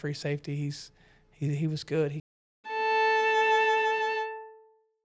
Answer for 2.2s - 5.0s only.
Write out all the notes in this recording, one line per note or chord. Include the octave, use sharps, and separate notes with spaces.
A4 A5